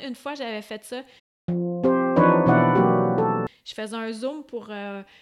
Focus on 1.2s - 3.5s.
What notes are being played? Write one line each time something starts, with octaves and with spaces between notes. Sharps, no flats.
F3
C4 G4 C5
E3 F3 D4 D#4 B4 C#5
B2 E3 D4 E4 D5 F#5
F#3 A#3 F#4 G4
A4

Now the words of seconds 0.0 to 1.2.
Une fois, j'avais fait ça.